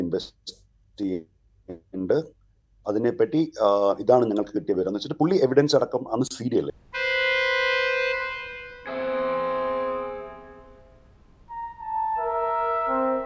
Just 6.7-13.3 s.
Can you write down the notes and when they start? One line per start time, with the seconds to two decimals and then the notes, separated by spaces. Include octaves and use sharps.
6.93 B4 C5
8.87 C4 G#4 E5
11.50 A#5
11.81 A5
12.18 A#4 E5
12.88 C4